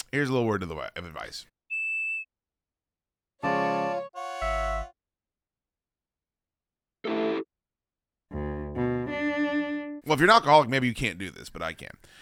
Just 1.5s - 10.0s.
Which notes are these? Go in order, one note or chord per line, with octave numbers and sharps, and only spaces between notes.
E7
C#3 F3 G#3 F4 C#5 D5 A5
F4 C#5 F#5
G#1 E5
A3 E4 G4 A4
D2
B2
D4